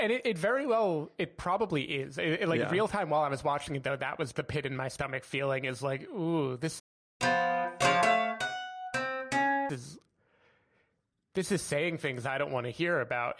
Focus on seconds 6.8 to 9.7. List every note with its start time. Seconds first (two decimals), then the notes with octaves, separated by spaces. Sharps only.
7.21 F3 B3
7.81 F3 D4 C#5 F5
8.03 A3 C#5 F5
8.40 F#5
8.94 C4
9.32 C#4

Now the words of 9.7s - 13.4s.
is this is saying things I don't want to hear about